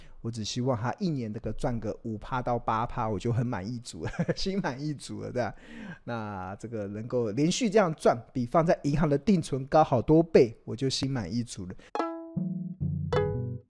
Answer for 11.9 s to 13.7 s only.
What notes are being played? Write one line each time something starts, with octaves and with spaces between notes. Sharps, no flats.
E4 G#5
E3 F#3 A3
F#2 D3 F3
G#1 F#2 D3 G#4 B4
G2 B2